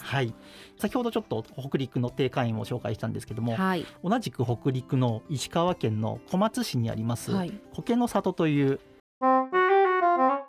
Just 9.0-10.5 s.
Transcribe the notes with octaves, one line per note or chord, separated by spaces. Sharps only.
C4
F#4
G4
F#4
F4
C4
C#4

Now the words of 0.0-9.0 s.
はい。先ほどちょっと北陸の定会員を紹介したんですけども、はい。同じく北陸の石川県の小松市にあります、はい。苔の里という